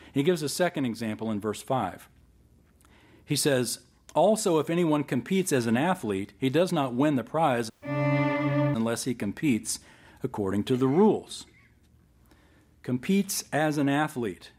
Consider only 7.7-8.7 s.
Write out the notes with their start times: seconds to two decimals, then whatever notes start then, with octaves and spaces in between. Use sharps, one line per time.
7.84 C#3 D4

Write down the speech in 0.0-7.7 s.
He gives a second example in verse 5. He says, Also, if anyone competes as an athlete, he does not win the prize